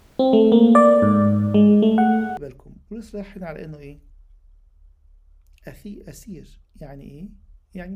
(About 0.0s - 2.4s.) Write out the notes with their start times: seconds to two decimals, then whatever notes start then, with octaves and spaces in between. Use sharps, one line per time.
0.19 C4
0.33 A3
0.52 A#3
0.75 D5
1.02 G#2
1.54 G#3
1.82 A3
1.98 F#5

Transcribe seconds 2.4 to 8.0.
بالكم بولس رايح هنا على إنه إيه؟ أخي أسير. يعني إيه؟ يعني